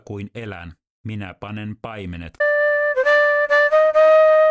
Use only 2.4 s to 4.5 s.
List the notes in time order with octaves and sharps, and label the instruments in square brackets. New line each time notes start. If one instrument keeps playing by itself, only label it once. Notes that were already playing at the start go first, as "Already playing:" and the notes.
Already playing: [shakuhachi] D5
C5
D5
D5
D#5
D#5